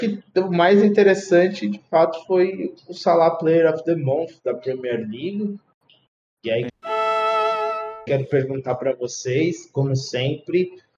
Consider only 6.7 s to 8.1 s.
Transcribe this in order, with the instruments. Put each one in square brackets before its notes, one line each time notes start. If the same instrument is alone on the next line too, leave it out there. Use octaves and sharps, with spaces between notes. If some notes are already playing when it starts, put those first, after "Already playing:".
[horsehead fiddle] A4 [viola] E5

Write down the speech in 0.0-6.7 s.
que o mais interessante, de fato, foi o Salah Player of the Month da Premier League. E aí Sim.